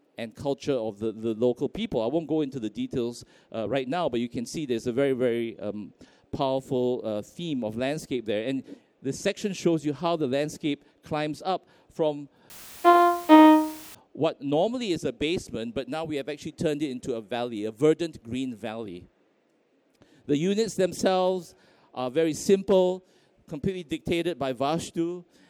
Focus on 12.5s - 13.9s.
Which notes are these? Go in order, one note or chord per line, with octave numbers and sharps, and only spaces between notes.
F4
D#4